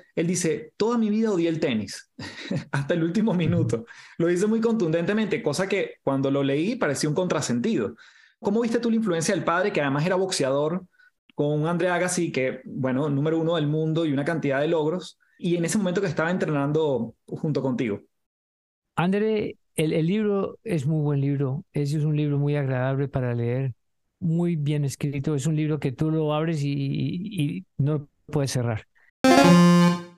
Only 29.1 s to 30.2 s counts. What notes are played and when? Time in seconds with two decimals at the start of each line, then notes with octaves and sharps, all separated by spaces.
29.24 C4
29.31 F4
29.37 C#4
29.44 F3